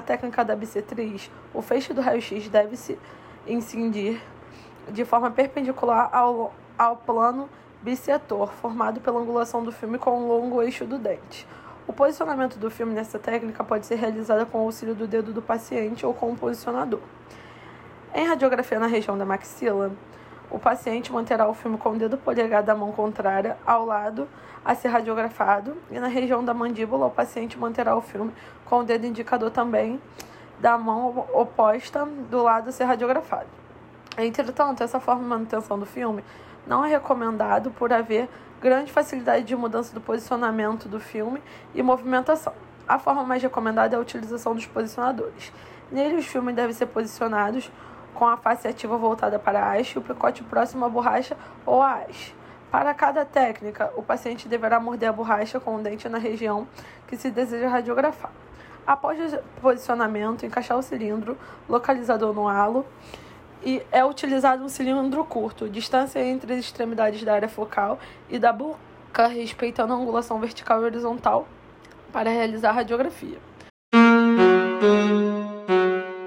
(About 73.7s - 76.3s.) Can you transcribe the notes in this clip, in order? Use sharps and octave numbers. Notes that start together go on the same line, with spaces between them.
A#3
F#3
G#3
F#3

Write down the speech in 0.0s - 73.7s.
técnica da bissetriz, o feixe do raio-x deve se incidir de forma perpendicular ao, ao plano bissetor, formado pela angulação do filme com o longo eixo do dente. O posicionamento do filme nessa técnica pode ser realizado com o auxílio do dedo do paciente ou com um posicionador. Em radiografia na região da maxila, o paciente manterá o filme com o dedo polegar da mão contrária ao lado a ser radiografado, e na região da mandíbula, o paciente manterá o filme com o dedo indicador também da mão oposta do lado a ser radiografado. Entretanto, essa forma de manutenção do filme não é recomendado por haver grande facilidade de mudança do posicionamento do filme e movimentação. A forma mais recomendada é a utilização dos posicionadores. Nele, os filmes devem ser posicionados com a face ativa voltada para a haste e o picote próximo à borracha ou à haste. Para cada técnica, o paciente deverá morder a borracha com o dente na região que se deseja radiografar. Após o posicionamento, encaixar o cilindro localizador no halo e é utilizado um cilindro curto, distância entre as extremidades da área focal e da boca, respeitando a angulação vertical e horizontal para realizar radiografia.